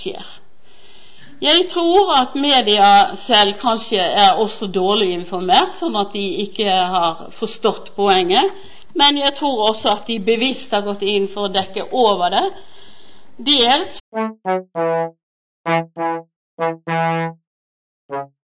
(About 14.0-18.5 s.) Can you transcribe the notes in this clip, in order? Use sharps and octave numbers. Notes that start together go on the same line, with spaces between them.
A3
F#3
E3
E3
E3
E3
E3
C#3